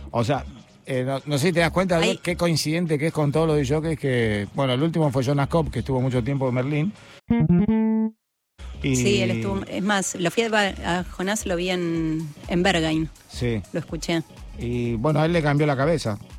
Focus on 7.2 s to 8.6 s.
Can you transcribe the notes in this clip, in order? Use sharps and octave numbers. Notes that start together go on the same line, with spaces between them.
A#3
D#3
F3
G#3
A3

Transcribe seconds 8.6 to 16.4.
Y, Sí, él estuvo. Es más, lo fui a, a Jonás, lo vi en, en Berghain. Sí, Lo escuché. y bueno, a él le cambió la cabeza.